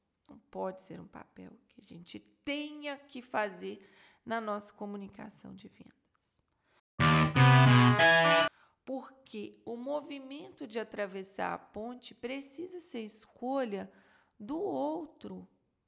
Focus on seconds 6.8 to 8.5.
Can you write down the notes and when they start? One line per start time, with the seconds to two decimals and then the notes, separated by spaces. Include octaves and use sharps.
7.00 D#2 D5
7.36 C3 B3
7.67 B2 G#3
7.99 B4 E5 G#5
8.24 D4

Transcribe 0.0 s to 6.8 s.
não pode ser um papel que a gente tenha que fazer na nossa comunicação de vendas.